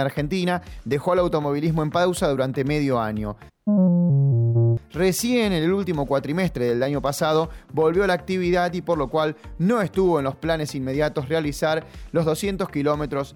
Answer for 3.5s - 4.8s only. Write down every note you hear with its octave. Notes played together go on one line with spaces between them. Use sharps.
G#3
F#3
F3
C#3
A#2
A#2